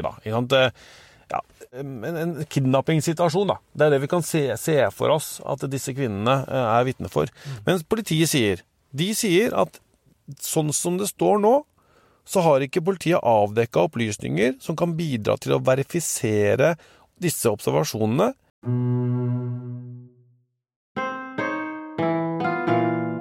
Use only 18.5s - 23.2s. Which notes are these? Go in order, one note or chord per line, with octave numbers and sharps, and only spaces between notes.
B2
C4 C5
D#4 C5 C#5
E3 E4
B3 F4
A#2 E3 F4 F5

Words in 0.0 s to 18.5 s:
da. Ikke sant? Ja, en, en kidnappingssituasjon, da. Det er det vi kan se, se for oss at disse kvinnene eh, er vitne for. Mens politiet sier De sier at sånn som det står nå, så har ikke politiet avdekka opplysninger som kan bidra til å verifisere disse observasjonene,